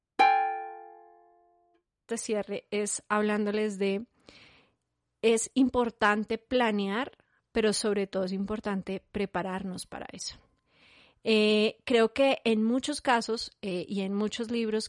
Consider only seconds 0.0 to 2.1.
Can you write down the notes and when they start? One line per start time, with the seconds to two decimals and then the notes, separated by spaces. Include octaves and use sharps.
0.19 F4 A4 G5 G#5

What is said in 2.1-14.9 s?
de cierre es hablándoles de es importante planear, pero sobre todo es importante prepararnos para eso. Eh, creo que en muchos casos eh, y en muchos libros